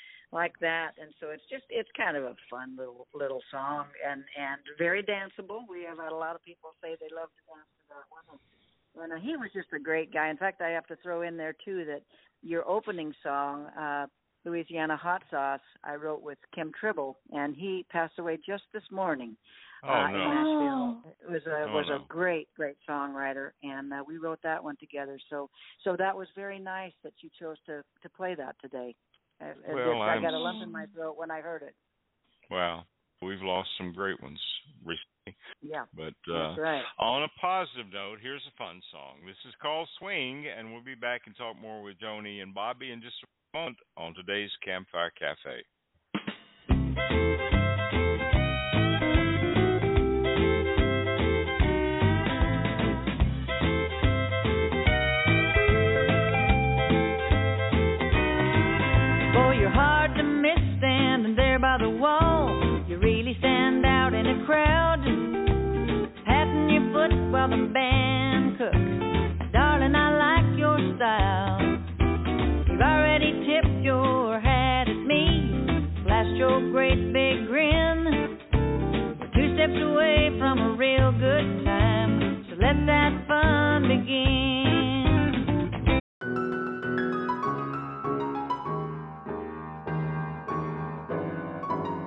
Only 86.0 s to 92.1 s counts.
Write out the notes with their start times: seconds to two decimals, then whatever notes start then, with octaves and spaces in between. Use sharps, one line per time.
86.21 E2 B2 F#3 F#6
86.36 E6
86.52 F#6
86.67 E6
86.83 E2 B2 F#3 F#6
86.98 G#6
87.12 D#6
87.29 B5
87.43 C#2 C#3 G#3 C#6
87.58 D#6
87.73 E6
88.04 C#2 C#6
88.07 C#3 G#3
88.20 A#5
88.35 G#5
88.50 B5
88.65 D#2 D#3 G#3 C#6
89.26 D#2 D#3 G#3
89.86 E1 D#2 D#3
90.47 E1 D#2 D#3 C#6
91.09 G#1 F#2 E3 G#3
91.63 C#6
91.69 G#1 F#2 E3 G#3 B5
91.85 A#5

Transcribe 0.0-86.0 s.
like that. And so it's just it's kind of a fun little little song and and very danceable. We have had a lot of people say they love to dance to that one. And uh, he was just a great guy. In fact i have to throw in there too that your opening song uh louisiana hot sauce i wrote with kim tribble and he passed away just this morning Oh uh, in no. Nashville. It was a Oh, was no. a great great songwriter, and uh, we wrote that one together. So so that was very nice that you chose to to play that today. Uh, it Well, just- I got a I'm- lump in my throat when I heard it. Wow, we've lost some great ones recently. Yeah, But uh, that's right. on a positive note, here's a fun song. This is called Swing, and we'll be back and talk more with Joni and Bobby in just a moment on today's Campfire Cafe. Boy, you're hard to miss standing there by the wall. You really stand out in a crowd. Patting your foot while the band great big grin. We're two steps away from a real good time. So let that fun begin.